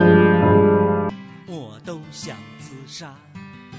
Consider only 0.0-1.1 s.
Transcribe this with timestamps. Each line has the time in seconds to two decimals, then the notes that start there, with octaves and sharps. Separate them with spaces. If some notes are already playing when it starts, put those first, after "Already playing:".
Already playing: G2 F3 G#3 G6
0.42 G2 F3 G#3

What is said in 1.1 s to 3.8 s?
我都想自杀。